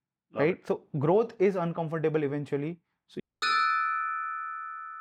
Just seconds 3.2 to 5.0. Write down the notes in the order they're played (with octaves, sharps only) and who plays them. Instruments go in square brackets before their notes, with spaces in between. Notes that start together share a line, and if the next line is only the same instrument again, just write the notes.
[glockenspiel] D#6 E6 F#6 A6 D7 D#7